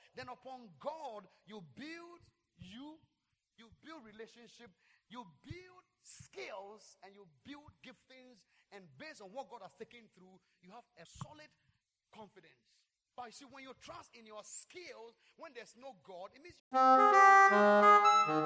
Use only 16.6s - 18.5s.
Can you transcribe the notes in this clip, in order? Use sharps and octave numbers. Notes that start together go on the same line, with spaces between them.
C4
G#4
G4
G#3
G#4
E6
D#3